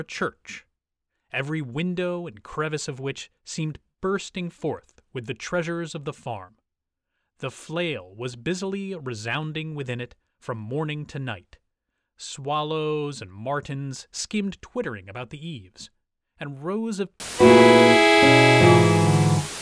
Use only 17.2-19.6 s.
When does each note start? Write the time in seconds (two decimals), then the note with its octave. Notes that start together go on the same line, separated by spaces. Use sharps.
17.40 A#2 A3 E4 F#4 G#4 B4
18.22 B2 C#4
18.60 G#2 E3 F4
18.97 D3